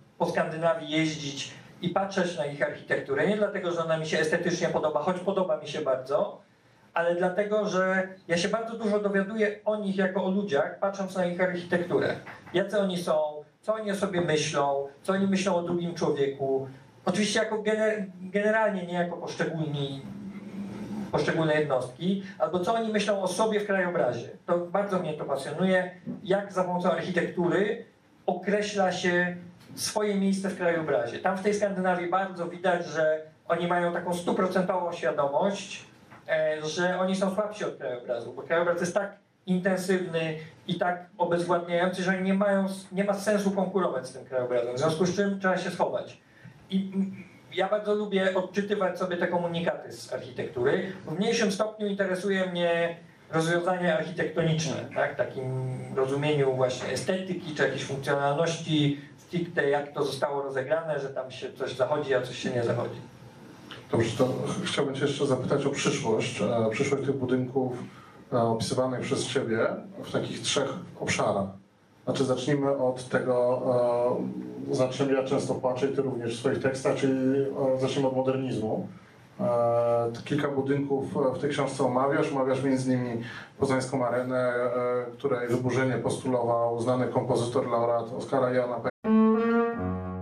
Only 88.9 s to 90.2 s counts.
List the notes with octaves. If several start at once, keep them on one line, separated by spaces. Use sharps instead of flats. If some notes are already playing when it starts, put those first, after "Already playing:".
A3
A#3
F#2